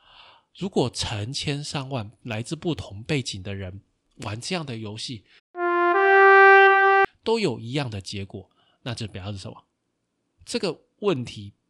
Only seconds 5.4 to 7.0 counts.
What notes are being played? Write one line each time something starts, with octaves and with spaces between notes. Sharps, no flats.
F4
G4
G4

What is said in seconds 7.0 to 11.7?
都有一样的结果，那这表示什么？这个问题